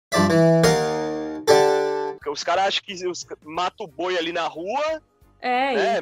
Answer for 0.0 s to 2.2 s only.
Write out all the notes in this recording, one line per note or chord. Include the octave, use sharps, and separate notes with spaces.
G2 F3 D5 E5
E3
D#2 A#4 D#5 F5 F#5 D#6
D3 D4 G4 A4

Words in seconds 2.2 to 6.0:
Os, caras acham que os, mata o boi ali na rua, é, né?